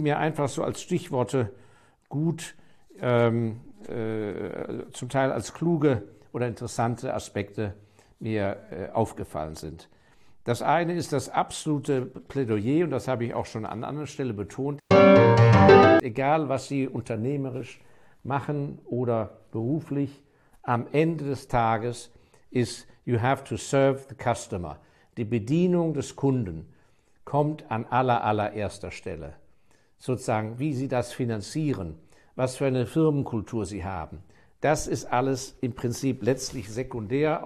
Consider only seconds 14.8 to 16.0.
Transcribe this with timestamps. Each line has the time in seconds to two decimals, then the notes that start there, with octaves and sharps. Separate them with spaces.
14.91 G3 B3 C#4
15.16 A#2
15.37 A#2
15.53 D2 G2
15.69 B3 G4 A4
15.83 E4